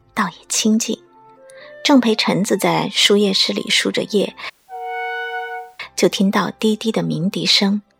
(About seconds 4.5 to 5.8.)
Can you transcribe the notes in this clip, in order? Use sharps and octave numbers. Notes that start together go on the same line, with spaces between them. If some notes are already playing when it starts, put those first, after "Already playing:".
A#4 F#5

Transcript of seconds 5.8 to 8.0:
就听到滴滴的鸣笛声